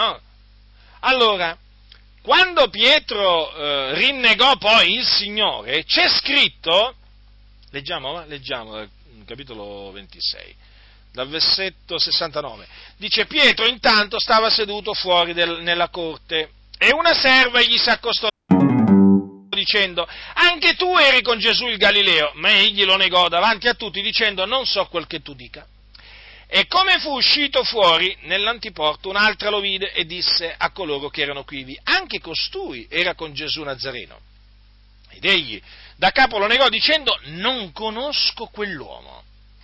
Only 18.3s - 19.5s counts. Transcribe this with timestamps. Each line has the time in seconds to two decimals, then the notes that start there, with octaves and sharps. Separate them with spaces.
18.51 F#2
18.60 C#3
18.69 B2
18.78 A2
18.88 G2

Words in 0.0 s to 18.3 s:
No? Allora, quando Pietro eh, rinnegò poi il Signore, c'è scritto, leggiamo, leggiamo capitolo 26, dal versetto 69, dice Pietro intanto stava seduto fuori del, nella corte e una serva gli si accostò